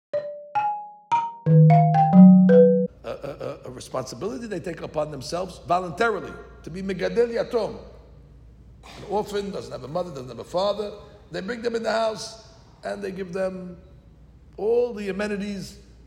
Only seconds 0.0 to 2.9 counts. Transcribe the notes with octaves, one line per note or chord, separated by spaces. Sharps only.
D5
G#5
A#5
D#3
F5
G5
F#3
B4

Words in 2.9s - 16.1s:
a, a, responsibility they take upon themselves voluntarily to be megadel yatom. An orphan doesn't have a mother, doesn't have a father. They bring them in the house and they give them all the amenities